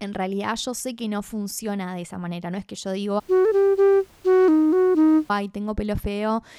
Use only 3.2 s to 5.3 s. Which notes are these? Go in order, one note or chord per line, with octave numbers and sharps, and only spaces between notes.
F#4
A4
G4
G4
F#4
D#4
F#4
D#4